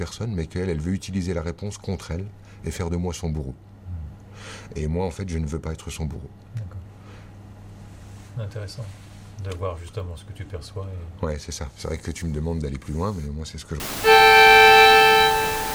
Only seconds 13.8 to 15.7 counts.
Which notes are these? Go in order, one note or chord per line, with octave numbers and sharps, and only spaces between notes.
A4 G5